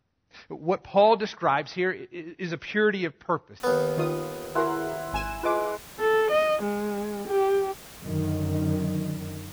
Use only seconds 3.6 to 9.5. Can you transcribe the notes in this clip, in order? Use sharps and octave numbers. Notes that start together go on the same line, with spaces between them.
D#2 B3
D#3 F4 D#6
E4 F#4 G#4 A#4 F#5 C6
G#1 G#5 E7
G#3 F4 B4 D6
A4
D#5
G#3
G4
F#2 D3 D#3